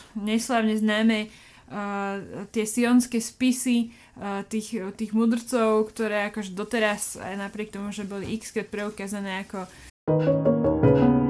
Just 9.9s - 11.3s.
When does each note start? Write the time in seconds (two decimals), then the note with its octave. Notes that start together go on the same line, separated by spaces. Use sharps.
10.07 D#3 B4 D#5
10.27 C#4 C#5
10.45 A#3 C#5
10.64 D#2 C#5
10.83 C#3 B4
11.02 B3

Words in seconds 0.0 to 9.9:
neslavne známe uh, tie sionské spisy uh, tých, tých mudrcov, ktoré akože doteraz, aj napriek tomu, že boli x krát preukázané ako